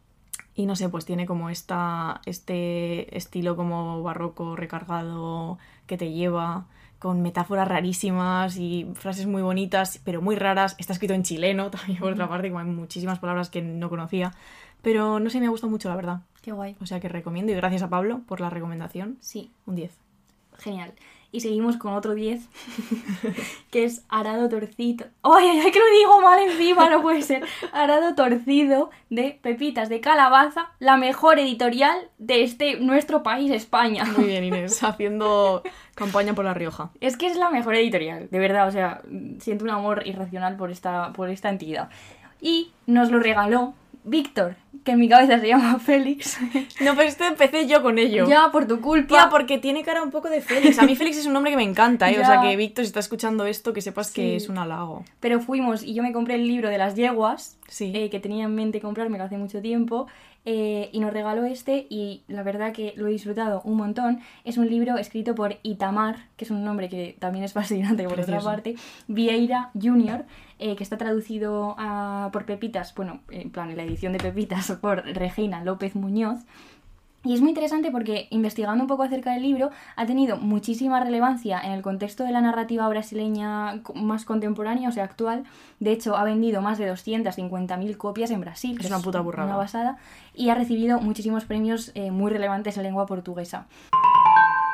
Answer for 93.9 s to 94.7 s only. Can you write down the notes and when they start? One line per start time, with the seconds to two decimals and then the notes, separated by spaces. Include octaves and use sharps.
93.93 C6
94.04 B5
94.15 C6
94.25 A5
94.36 G6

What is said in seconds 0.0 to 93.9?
y no sé, pues tiene como esta, este estilo como barroco recargado que te lleva con metáforas rarísimas y frases muy bonitas, pero muy raras. Está escrito en chileno también, por otra parte, como hay muchísimas palabras que no conocía. Pero no sé, me ha gustado mucho, la verdad. Qué guay. O sea que recomiendo y gracias a Pablo por la recomendación. Sí, Un 10. genial. Y seguimos con otro 10, que es Arado Torcido. ¡Ay, ay, ay, que lo digo mal encima! No puede ser. Arado Torcido de Pepitas de Calabaza, la mejor editorial de este nuestro país, España. Muy bien, Inés, haciendo campaña por La Rioja. Es que es la mejor editorial, de verdad, o sea, siento un amor irracional por esta, por esta entidad. Y nos lo regaló Víctor, que en mi cabeza se llama Félix. No, pero esto empecé yo con ello. ya, por tu culpa. Ya, porque tiene cara un poco de Félix. A mí Félix es un nombre que me encanta, ¿eh? O sea que Víctor, si está escuchando esto, que sepas Sí. que es un halago. Pero fuimos y yo me compré el libro de las yeguas, Sí. eh, que tenía en mente comprármelo hace mucho tiempo, eh, y nos regaló este y la verdad que lo he disfrutado un montón. Es un libro escrito por Itamar, que es un nombre que también es fascinante por Precioso. otra parte, Vieira Jr., eh, que está traducido a- por Pepitas, bueno, en plan en la edición de Pepitas por Regina López Muñoz. Y es muy interesante porque investigando un poco acerca del libro ha tenido muchísima relevancia en el contexto de la narrativa brasileña más contemporánea, o sea, actual. De hecho, ha vendido más de 250.000 copias en Brasil. Es que una puta burrada. Una basada. Y ha recibido muchísimos premios eh, muy relevantes en lengua portuguesa.